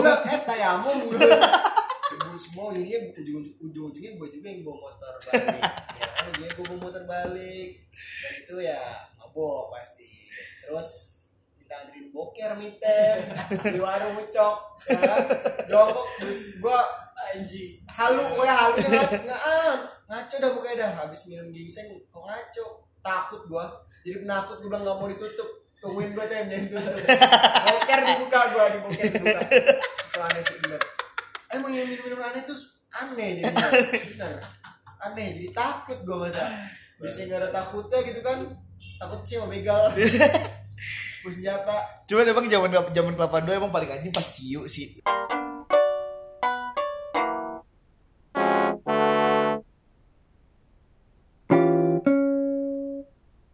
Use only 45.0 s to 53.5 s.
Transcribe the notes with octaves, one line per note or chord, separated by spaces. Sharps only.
G3 A#3 A#4 C6
A#3 B3 D4
F#4 D5
B3 B4
C#5 D5
E3 F#3 A#3
F2 G#3 C#4 F#4
D3 A3 F#4 B4
E3 C#4 F4 G4
C#4